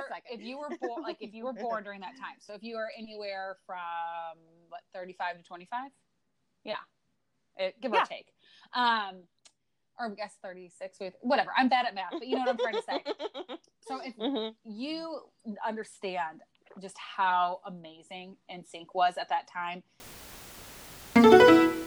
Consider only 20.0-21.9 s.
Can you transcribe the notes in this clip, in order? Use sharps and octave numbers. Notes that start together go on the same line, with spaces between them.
A#3
A4
F#4
B4
E4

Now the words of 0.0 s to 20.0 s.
a second. if you were born, like if you were born during that time. So if you were anywhere from what thirty five to twenty five, yeah, It- give Yeah. or take, um, or I guess thirty six with whatever. I'm bad at math, but you know what I'm trying to say. So if Mhm. you understand just how amazing NSYNC was at that time